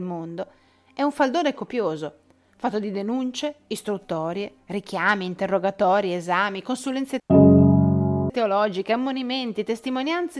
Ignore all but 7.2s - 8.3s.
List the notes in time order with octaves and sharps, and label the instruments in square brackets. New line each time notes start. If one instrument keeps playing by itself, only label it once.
[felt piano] F#2 C#3 G#3 D#5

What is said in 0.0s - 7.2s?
mondo, è un faldone copioso, fatto di denunce, istruttorie, richiami, interrogatori, esami, consulenze